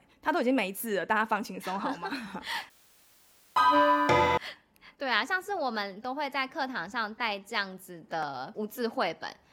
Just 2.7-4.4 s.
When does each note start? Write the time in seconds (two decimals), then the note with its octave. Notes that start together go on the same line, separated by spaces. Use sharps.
3.56 B5 D#6 G6
3.72 D4
4.09 F2 B4